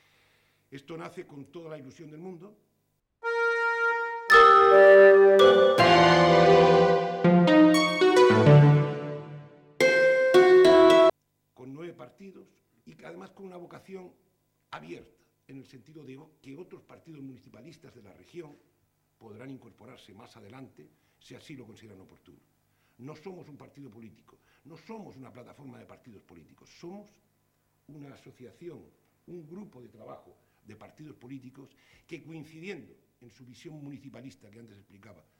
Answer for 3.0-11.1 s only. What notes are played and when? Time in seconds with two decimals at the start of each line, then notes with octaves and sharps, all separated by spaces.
3.24 A#4
4.30 G3 A#4 D#6 E6 A6
4.71 G4 D5
5.17 G4
5.39 F#2 A#2 B4 C5 D6 F#6
5.78 E2 F3 D5 F5 F#5 C6
6.27 G4 B4
7.24 F3
7.47 D#4
7.74 C#6
8.01 F#4
8.16 B4
8.30 A2
8.46 D3
9.80 C5
10.34 F#4
10.65 E4
10.90 E5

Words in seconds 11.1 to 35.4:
con nueve partidos y además con una vocación abierta, en el sentido de que otros partidos municipalistas de la región podrán incorporarse más adelante si así lo consideran oportuno. No somos un partido político, no somos una plataforma de partidos políticos, somos una asociación, un grupo de trabajo de partidos políticos que coincidiendo en su visión municipalista que antes explicaba